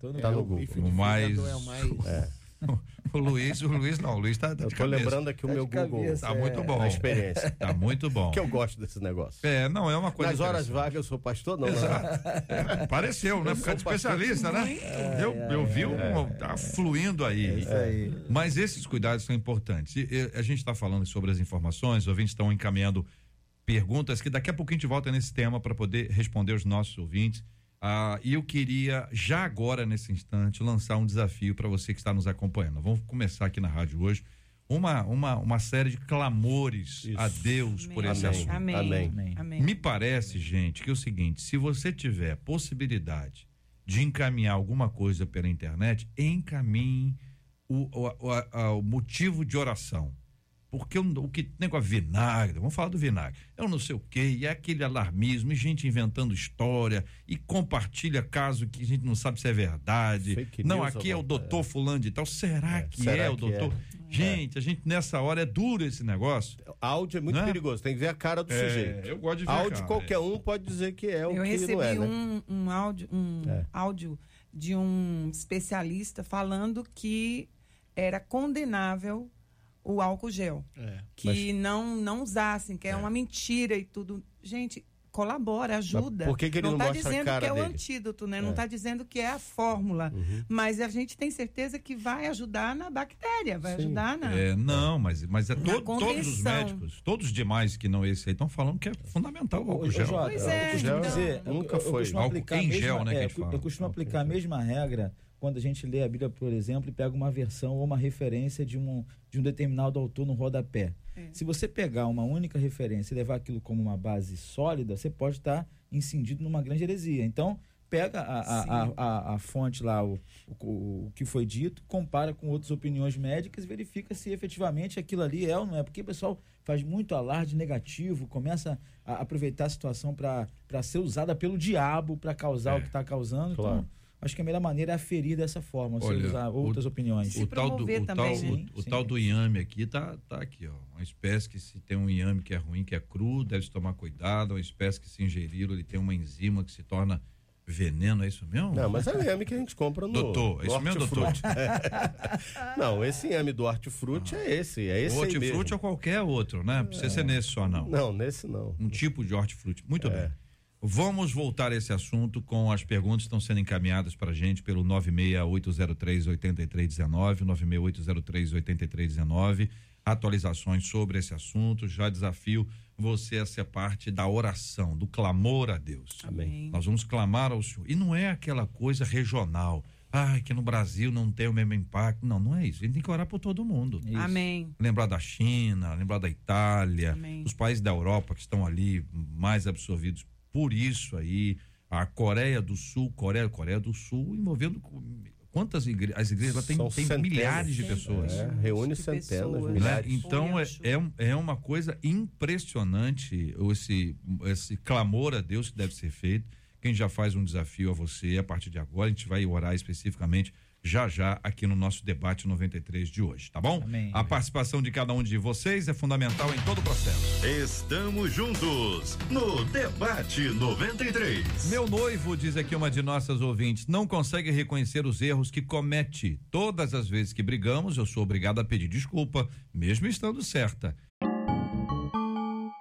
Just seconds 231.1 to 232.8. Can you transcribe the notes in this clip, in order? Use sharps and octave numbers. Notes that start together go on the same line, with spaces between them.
G3 A3 D#4
F2 A#2 C#3 G#5
C2 A2
C#2 D3 C#6
A3 A5 D6
G#5